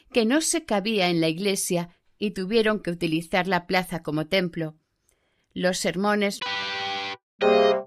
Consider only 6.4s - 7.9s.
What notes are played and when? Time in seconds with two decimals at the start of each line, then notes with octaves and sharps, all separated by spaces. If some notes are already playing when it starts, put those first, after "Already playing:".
6.42 G4 B4
7.42 C3 G3 A#3 G#4 D#5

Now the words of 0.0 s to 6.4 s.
que no se cabía en la iglesia y tuvieron que utilizar la plaza como templo. Los sermones